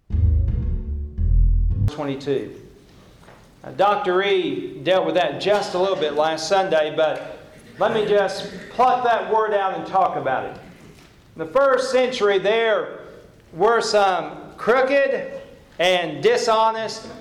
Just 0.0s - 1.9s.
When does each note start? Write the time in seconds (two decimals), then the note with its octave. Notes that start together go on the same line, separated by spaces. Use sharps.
0.10 G#1 D#2
0.48 D1 E3
0.62 D2
1.18 E1
1.70 G2 C#3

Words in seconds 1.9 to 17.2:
22. Dr. E dealt with that just a little bit last Sunday, but let me just pluck that word out and talk about it. In the first century, there were some crooked and dishonest